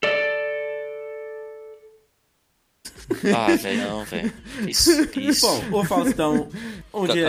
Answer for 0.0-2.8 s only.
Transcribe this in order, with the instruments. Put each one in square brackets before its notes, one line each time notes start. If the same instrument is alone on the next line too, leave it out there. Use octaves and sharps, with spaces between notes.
[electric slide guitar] A4 D5